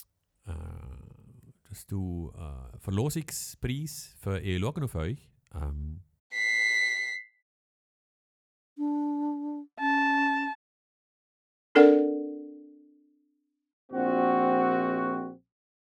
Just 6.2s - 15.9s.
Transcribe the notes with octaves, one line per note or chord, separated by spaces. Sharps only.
B6 C7
D4
C#4 A5
C4 D4 A4 A#4 D5 F#5
A#1 C4 F#4